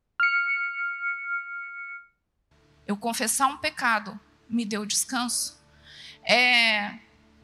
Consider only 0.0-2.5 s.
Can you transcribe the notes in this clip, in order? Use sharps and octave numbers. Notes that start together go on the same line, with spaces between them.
F6 C#7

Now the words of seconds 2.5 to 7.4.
Eu confessar um pecado me deu descanso. É,